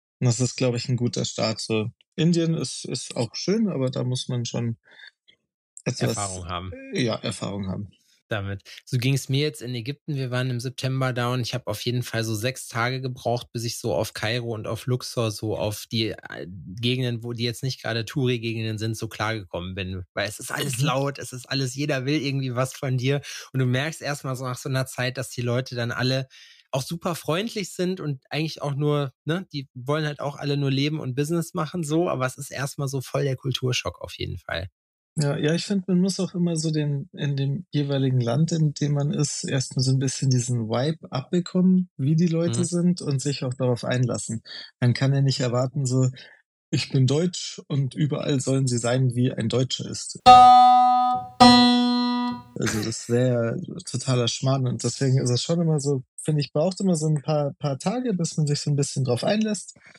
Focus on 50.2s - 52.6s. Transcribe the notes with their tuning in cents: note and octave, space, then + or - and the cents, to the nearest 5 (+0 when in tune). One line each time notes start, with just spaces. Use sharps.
B3 +15
B3 -20